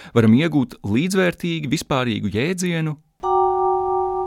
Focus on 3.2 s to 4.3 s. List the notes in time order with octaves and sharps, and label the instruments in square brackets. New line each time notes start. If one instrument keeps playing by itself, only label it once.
[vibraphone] F#4 F#5 G5 A#5 D6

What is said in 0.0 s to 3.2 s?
varam iegūt līdzvērtīgi vispārīgu jēdzienu-